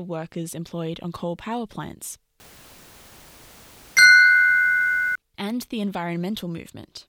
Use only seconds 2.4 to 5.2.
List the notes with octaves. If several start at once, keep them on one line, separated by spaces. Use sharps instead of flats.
F#6 G6 C7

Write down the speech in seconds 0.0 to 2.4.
workers employed on coal power plants,